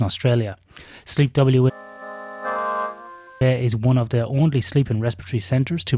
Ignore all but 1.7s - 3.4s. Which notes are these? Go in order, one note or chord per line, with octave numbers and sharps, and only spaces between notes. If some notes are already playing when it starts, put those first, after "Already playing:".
Already playing: G#3 C4 D5
G#3
A#3 C5
F4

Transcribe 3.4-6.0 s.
is one of the only sleep and respiratory centres to